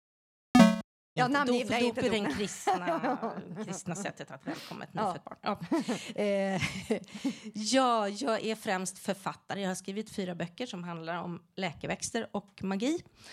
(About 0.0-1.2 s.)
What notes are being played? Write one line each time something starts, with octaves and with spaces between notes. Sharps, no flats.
B3
F#3 A3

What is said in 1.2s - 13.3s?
Ja, namngivning, dop, nej, dop är det kristna, kristna sättet att välkomna ett nyfött barn. Ja. Eh, ja, jag är främst författare. Jag har skrivit fyra böcker som handlar om läkeväxter och magi.